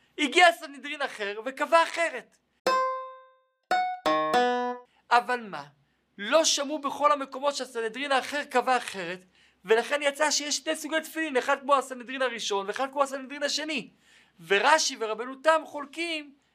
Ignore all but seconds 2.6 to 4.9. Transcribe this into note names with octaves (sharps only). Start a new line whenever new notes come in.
C5
F#5
D#3
B3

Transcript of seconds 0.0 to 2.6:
הגיע סנהדרין אחר וקבע אחרת.